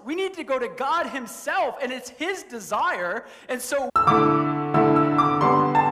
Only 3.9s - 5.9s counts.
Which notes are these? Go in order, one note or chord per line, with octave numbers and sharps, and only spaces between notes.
E6
D3 A3 E4 D6
D3 A3 E4 E6
E6
D6
D3 G3 B3 D4 C6
A5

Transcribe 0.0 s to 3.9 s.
We need to go to God Himself, and it's His desire. And so